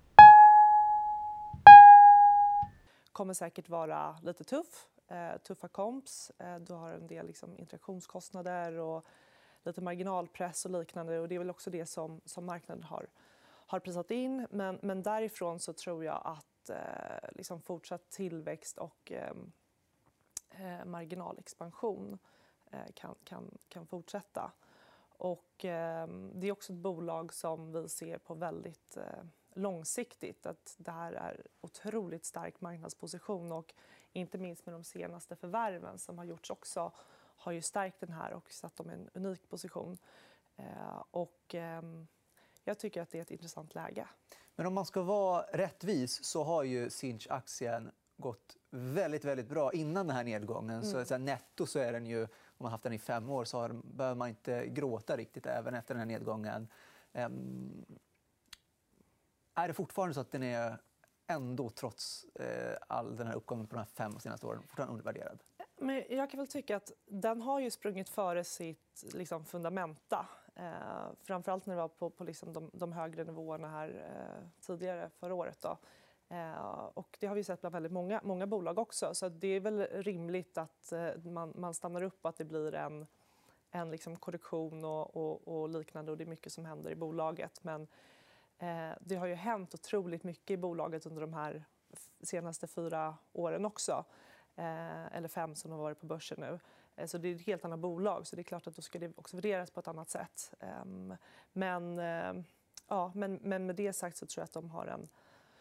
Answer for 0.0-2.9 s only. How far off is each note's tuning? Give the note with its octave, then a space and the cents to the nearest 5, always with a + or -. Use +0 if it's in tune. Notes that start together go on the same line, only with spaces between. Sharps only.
G#5 +20
G#5 -25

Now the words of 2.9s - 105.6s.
kommer säkert vara lite tuff. Eh, tuffa komps. Eh, du har en del liksom, interaktionskostnader och lite marginalpress och liknande. Och det är väl också det som, som marknaden har, har prisat in. Men, men därifrån så tror jag att eh, liksom fortsatt tillväxt och ehm, eh, marginalexpansion eh, kan, kan, kan fortsätta. Och, eh, det är också ett bolag som vi ser på väldigt eh, långsiktigt. Att det här är otroligt stark marknadsposition. och Inte minst med de senaste förvärven som har gjorts också har ju stärkt den här och satt dem i en unik position. Eh, och, ehm, jag tycker att det är ett intressant läge. Men om man ska vara rättvis så har ju Sinch-aktien gått väldigt, väldigt bra innan den här nedgången. Mm. Så, netto så är den ju, om man haft den i fem år så har, behöver man inte gråta riktigt även efter den här nedgången. Um, är det fortfarande så att den är ändå, trots eh, all den här uppgången på de här fem senaste åren, fortfarande undervärderad? Men jag kan väl tycka att den har ju sprungit före sitt liksom, fundamenta. Eh, framförallt när det var på, på liksom de, de, högre nivåerna här eh, tidigare förra året. Då. Eh, och det har vi sett bland väldigt många, många bolag också. Så det är väl rimligt att eh, man, man stannar upp och att det blir en, en liksom korrektion och, och, och, liknande. Och det är mycket som händer i bolaget. Men eh, det har ju hänt otroligt mycket i bolaget under de här senaste fyra åren också. Eh, eller fem som har varit på börsen nu. Eh, så det är ett helt annat bolag, så det är klart att då ska det också värderas på ett annat sätt. Ehm, men, eh, ja, men, men med det sagt så tror jag att de har en,